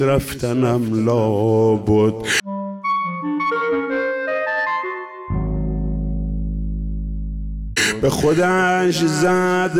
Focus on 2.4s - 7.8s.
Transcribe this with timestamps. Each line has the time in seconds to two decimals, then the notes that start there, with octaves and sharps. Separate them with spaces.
2.43 G3
2.84 C#6
3.03 F3
3.23 D4
3.40 C#6
3.52 A#4
3.71 C#4
3.90 C5
4.28 D#5
4.47 A5
4.67 C6
4.84 F#4
5.30 G#1 F#2 F#3